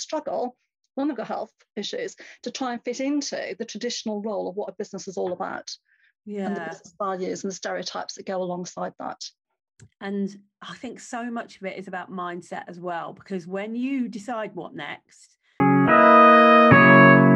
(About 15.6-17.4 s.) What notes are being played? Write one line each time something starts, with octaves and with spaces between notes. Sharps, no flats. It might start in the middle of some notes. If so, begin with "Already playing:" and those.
Already playing: C#3 F#3 C#4 G#4
A#3 E4 B4 D#5 E5
C#3 F#3 A#3 E4 C#5